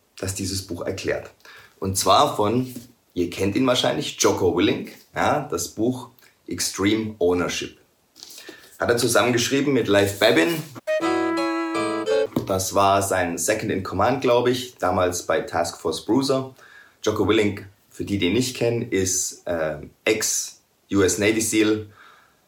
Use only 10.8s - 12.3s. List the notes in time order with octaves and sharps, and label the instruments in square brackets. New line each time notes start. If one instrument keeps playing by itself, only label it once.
[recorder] D#5
[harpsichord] G2 D#4 F#4 [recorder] E4
[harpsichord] C#5 G#5
A1 G#3 D6
[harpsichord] C#4 A4 [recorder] C5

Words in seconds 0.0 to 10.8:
das dieses Buch erklärt. Und zwar von, ihr kennt ihn wahrscheinlich, Joko Willink, ja, das Buch Extreme Ownership. Hat er zusammengeschrieben mit Life Babin.